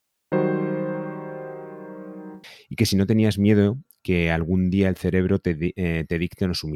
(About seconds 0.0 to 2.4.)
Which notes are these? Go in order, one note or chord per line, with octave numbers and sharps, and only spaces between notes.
D#3 F#3 G3 F#4 C5